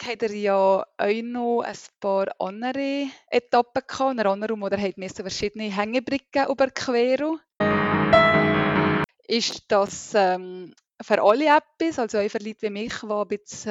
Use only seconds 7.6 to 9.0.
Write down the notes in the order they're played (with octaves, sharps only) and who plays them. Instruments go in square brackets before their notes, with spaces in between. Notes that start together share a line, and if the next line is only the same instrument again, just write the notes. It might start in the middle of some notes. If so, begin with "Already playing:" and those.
Already playing: [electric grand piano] G1 F#2 D#3 G#3 [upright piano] D#5
[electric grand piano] G1
F#2 D#3 G#3
[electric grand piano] G1 [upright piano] E5
[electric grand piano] F#2 D#3 G#3
G1
F#2 D#3 G#3